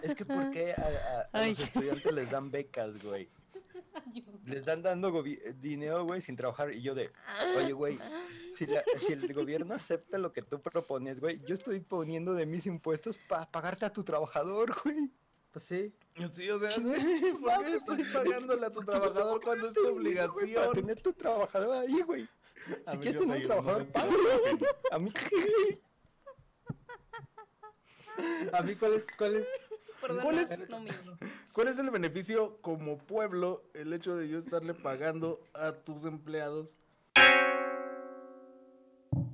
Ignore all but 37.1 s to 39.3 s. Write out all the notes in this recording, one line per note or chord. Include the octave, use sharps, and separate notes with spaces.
C4 C#4 F#4 C#5 G5 G#5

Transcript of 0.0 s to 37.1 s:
Es que ¿por qué a, a- a Ay. los estudiantes les dan becas, güey? Les dan dando gobi- dinero, güey, sin trabajar. Y yo de, oye, güey, si, la- si el gobierno acepta lo que tú propones, güey, yo estoy poniendo de mis impuestos para pagarte a tu trabajador, güey. Pues sí. Sí, o sea, ¿por qué estoy pagándole a tu trabajador cuando es tu Güey, Para obligación? tener tu trabajador ahí, güey. Si quieres tener un trabajador, güey. A mí. A mí, ¿cuál es? ¿Cuál es? Perdón, ¿Cuál es? no, mío. ¿Cuál es el beneficio como pueblo el hecho de yo estarle pagando a tus empleados